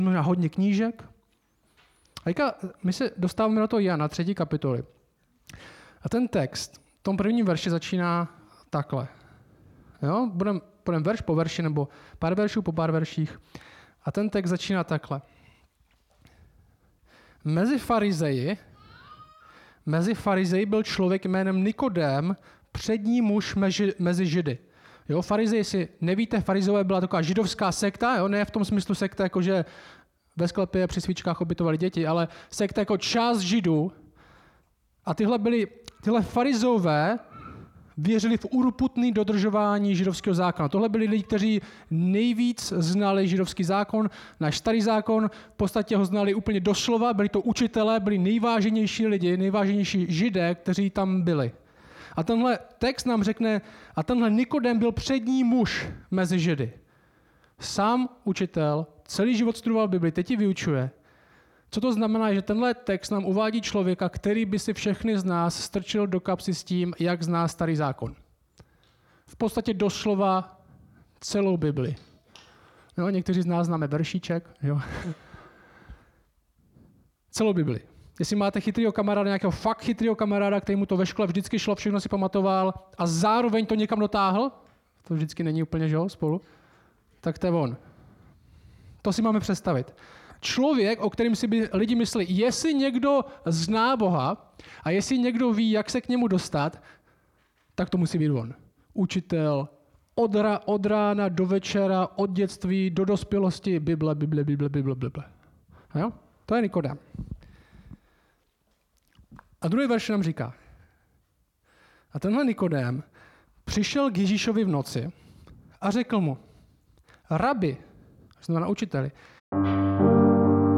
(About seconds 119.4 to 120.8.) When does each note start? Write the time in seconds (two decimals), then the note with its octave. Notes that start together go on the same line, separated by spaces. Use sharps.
119.52 G2
119.98 D3 G3 A#3
120.44 G2